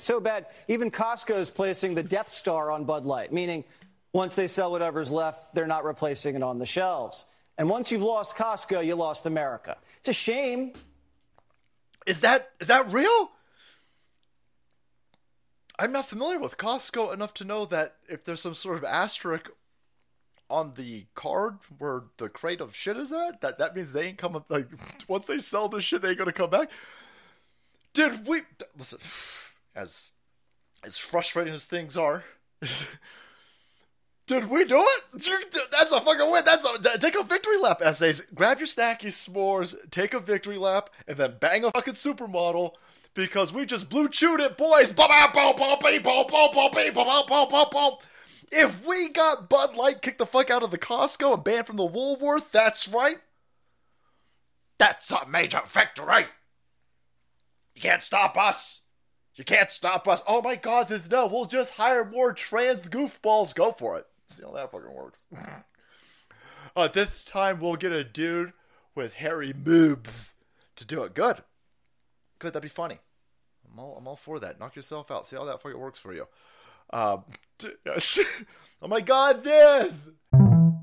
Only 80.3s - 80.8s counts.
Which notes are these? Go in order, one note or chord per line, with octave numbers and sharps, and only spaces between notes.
C3
G3
A#2
E3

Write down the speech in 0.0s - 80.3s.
It's so bad, even Costco is placing the Death Star on Bud Light, meaning once they sell whatever's left, they're not replacing it on the shelves. And once you've lost Costco, you lost America. It's a shame. Is that is that real? I'm not familiar with Costco enough to know that if there's some sort of asterisk on the card where the crate of shit is at, that that means they ain't coming. Like once they sell this shit, they ain't gonna come back. Did we listen? As as frustrating as things are, did we do it? That's a fucking win. That's a take a victory lap. Essays. Grab your snacky s'mores, take a victory lap, and then bang a fucking supermodel because we just blue chewed it, boys. If we got Bud Light kicked the fuck out of the Costco and banned from the Woolworth, that's right. That's a major victory. You can't stop us. You can't stop us. Oh my god, no, we'll just hire more trans goofballs. Go for it. See how that fucking works. uh, this time we'll get a dude with hairy moobs to do it. Good. Good, that'd be funny. I'm all, I'm all for that. Knock yourself out. See how that fucking works for you. Um, oh my god, this!